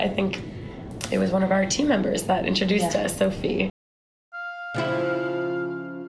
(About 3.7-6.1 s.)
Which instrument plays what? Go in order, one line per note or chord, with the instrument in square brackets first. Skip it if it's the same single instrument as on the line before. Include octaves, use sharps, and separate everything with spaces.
[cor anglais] F5
[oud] C#3 F3 E4